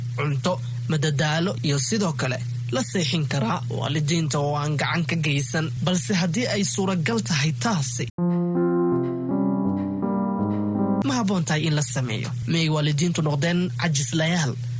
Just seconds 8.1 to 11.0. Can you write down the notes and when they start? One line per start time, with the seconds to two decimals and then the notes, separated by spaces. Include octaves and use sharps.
8.18 F3
8.55 C4 F4
8.92 C3
9.29 G3 C#4
9.65 G2
10.02 G3 A#3
10.39 G#2
10.75 G3 C4